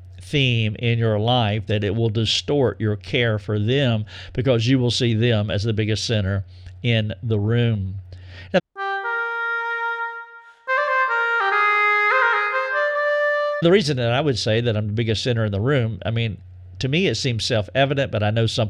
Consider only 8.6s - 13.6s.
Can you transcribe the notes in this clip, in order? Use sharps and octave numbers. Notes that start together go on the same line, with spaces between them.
G4
A#4
C5
D5
C5
A#4
G4
G#4
C5
A#4
G#4
C5
D5
D5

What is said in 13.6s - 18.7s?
the reason that I would say that I'm the biggest sinner in the room, I mean, to me, it seems self evident, but I know some